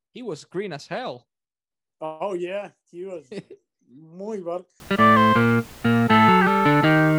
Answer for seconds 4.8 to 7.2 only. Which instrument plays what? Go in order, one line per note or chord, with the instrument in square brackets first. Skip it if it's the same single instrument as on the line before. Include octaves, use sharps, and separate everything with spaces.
[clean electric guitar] G3
[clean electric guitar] A2 A3 [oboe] D5
[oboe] C5
[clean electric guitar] A#2 A#3
A#2 A#3
[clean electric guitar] A2 A3 [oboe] A4
[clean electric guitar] F#3
[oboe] G4
[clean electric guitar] G3 [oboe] A4
[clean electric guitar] D3 D4
[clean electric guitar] D#3 D#4 [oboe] G4